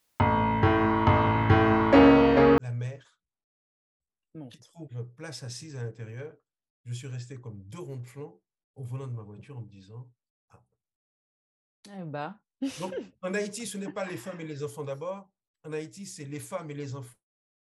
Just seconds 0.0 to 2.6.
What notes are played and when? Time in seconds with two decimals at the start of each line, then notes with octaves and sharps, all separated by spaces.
0.20 A1
0.63 A2
1.07 A1
1.50 A2
1.93 C#2 A#3 C#4
2.37 C#3 A#3 C#4